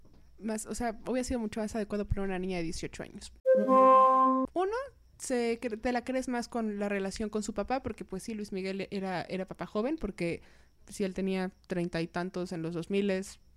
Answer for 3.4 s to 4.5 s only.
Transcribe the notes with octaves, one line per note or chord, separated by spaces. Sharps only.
C5
G#3
C4